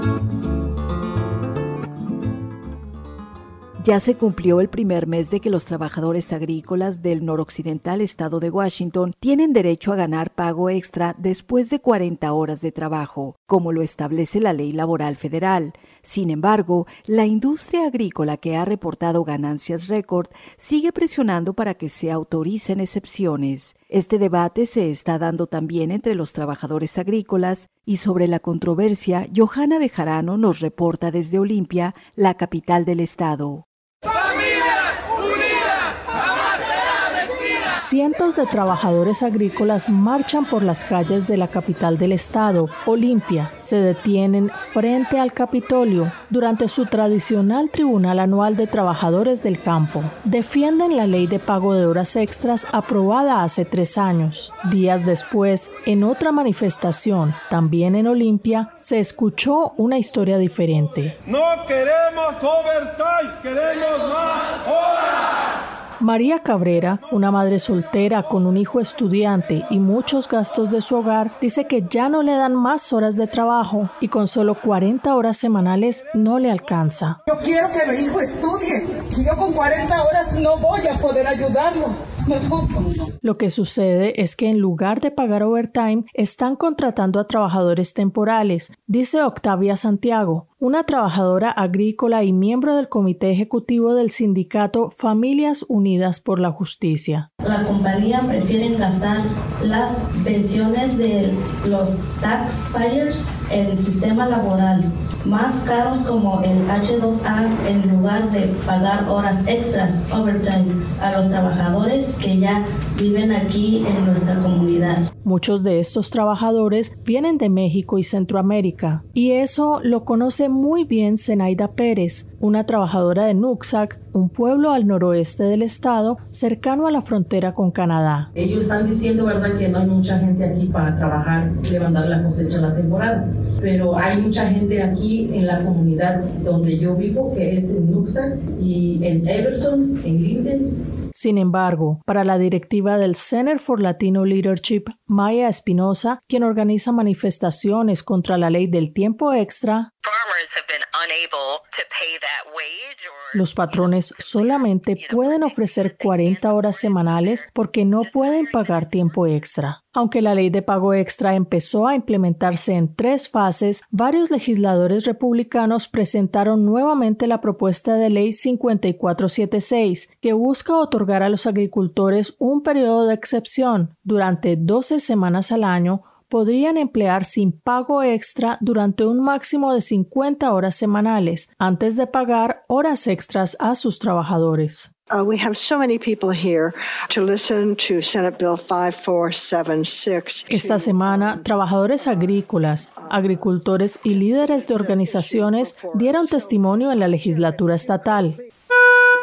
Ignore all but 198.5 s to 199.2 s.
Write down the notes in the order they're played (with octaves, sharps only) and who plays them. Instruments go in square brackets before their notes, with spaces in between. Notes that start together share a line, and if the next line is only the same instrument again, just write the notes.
[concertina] B4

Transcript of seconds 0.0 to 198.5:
Ya se cumplió el primer mes de que los trabajadores agrícolas del noroccidental estado de Washington tienen derecho a ganar pago extra después de 40 horas de trabajo, como lo establece la ley laboral federal. Sin embargo, la industria agrícola que ha reportado ganancias récord sigue presionando para que se autoricen excepciones. Este debate se está dando también entre los trabajadores agrícolas y sobre la controversia, Johanna Bejarano nos reporta desde Olimpia, la capital del estado. Cientos de trabajadores agrícolas marchan por las calles de la capital del estado, Olimpia. Se detienen frente al Capitolio durante su tradicional Tribunal Anual de Trabajadores del Campo. Defienden la ley de pago de horas extras aprobada hace tres años. Días después, en otra manifestación, también en Olimpia, se escuchó una historia diferente. No queremos overtime, queremos más horas. María Cabrera, una madre soltera con un hijo estudiante y muchos gastos de su hogar, dice que ya no le dan más horas de trabajo y con solo 40 horas semanales no le alcanza. Yo quiero que mi hijo estudie y yo con 40 horas no voy a poder ayudarlo. Lo que sucede es que en lugar de pagar overtime, están contratando a trabajadores temporales, dice Octavia Santiago, una trabajadora agrícola y miembro del comité ejecutivo del sindicato Familias Unidas por la Justicia. La compañía prefiere gastar las pensiones de los taxpayers en sistema laboral más caros como el H2A en lugar de pagar horas extras, overtime, a los trabajadores que ya viven aquí en nuestra comunidad. Muchos de estos trabajadores vienen de México y Centroamérica, y eso lo conoce muy bien Zenaida Pérez, una trabajadora de Nuxac, un pueblo al noroeste del estado, cercano a la frontera con Canadá. Ellos están diciendo, ¿verdad?, que no hay mucha gente aquí para trabajar, levantar la cosecha en la temporada, pero hay mucha gente aquí en la comunidad donde yo vivo, que es en Nuxac y en Everson, en Linden, sin embargo, para la directiva del Center for Latino Leadership, Maya Espinosa, quien organiza manifestaciones contra la ley del tiempo extra, los patrones solamente pueden ofrecer 40 horas semanales porque no pueden pagar tiempo extra. Aunque la ley de pago extra empezó a implementarse en tres fases, varios legisladores republicanos presentaron nuevamente la propuesta de ley 5476, que busca otorgar a los agricultores un periodo de excepción durante 12 semanas al año podrían emplear sin pago extra durante un máximo de 50 horas semanales, antes de pagar horas extras a sus trabajadores. Esta semana, trabajadores agrícolas, agricultores y líderes de organizaciones dieron testimonio en la legislatura estatal.